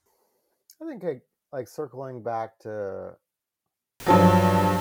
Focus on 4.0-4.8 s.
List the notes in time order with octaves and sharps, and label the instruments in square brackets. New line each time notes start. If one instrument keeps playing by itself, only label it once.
[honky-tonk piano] G2 F3 F#3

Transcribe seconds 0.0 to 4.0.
I think I, like circling back to